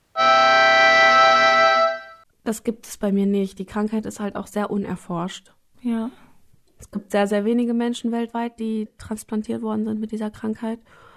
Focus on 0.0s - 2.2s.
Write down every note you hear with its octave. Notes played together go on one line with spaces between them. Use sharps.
E5 G5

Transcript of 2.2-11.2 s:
das gibt es bei mir nicht. Die Krankheit ist halt auch sehr unerforscht. Ja. Es gibt sehr, sehr wenige Menschen weltweit, die transplantiert worden sind mit dieser Krankheit.